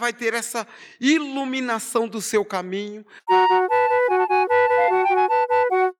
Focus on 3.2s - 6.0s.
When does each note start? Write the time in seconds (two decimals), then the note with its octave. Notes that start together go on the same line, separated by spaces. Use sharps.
3.28 F#4 A#5
3.49 F#4
3.69 B4 A5
3.89 B4
4.09 F#4 G#5
4.18 A5
4.28 F#4 G#5
4.49 B4 A5
4.69 B4
4.77 F5
4.89 F#4 F#5
5.03 G5
5.09 F#4
5.16 G#5
5.29 B4 A5
5.48 B4 A5
5.69 F#4 F#5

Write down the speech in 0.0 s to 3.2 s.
vai ter essa iluminação do seu caminho,